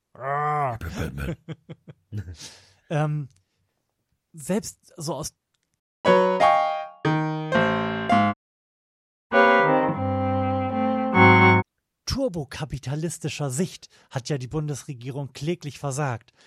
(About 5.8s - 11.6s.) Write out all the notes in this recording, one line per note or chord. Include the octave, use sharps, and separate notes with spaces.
F#3 B4 C#5 B5
D#5 F5 G5 G#5 C#6
D#3
A1 C5
G#2 F5
A#3 C4 G4 B4 C#5 F5
D#3 C4
G2 C4
A3 C4
G#2 F#3 C4 C#6